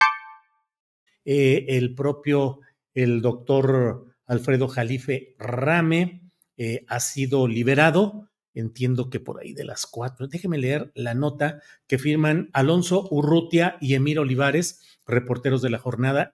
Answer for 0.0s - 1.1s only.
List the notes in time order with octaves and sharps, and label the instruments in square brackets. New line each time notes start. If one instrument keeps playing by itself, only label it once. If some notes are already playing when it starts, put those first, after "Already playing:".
[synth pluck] A5 C6 D6 G6 C#7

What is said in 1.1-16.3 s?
Eh, el propio, el doctor Alfredo Jalife Rame eh, ha sido liberado. Entiendo que por ahí de las cuatro. Déjeme leer la nota que firman Alonso Urrutia y Emir Olivares, reporteros de la jornada,